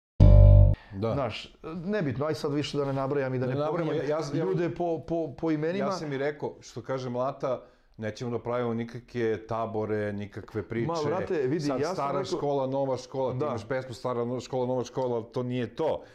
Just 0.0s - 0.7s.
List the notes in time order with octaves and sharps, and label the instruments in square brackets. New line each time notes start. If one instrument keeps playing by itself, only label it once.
[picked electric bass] G1